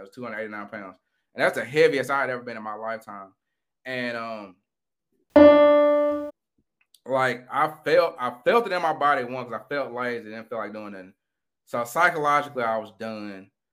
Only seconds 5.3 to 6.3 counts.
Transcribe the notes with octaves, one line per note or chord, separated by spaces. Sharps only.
D4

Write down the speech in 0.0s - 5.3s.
It was 289 pounds, and that's the heaviest I had ever been in my lifetime. And um,